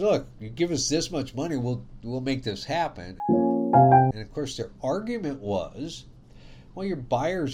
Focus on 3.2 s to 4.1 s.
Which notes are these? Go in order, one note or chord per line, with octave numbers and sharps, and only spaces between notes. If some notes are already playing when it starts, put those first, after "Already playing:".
Already playing: G#5
F3 A#3 C#4
C3 F5 G#5
G5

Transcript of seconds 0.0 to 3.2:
look, you give us this much money, we'll we'll make this happen.